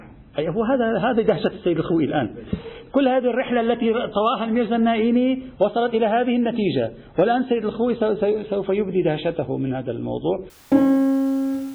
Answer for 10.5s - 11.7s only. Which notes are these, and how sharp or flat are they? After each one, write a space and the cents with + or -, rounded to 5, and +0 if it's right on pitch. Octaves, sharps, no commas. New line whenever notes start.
C#4 -45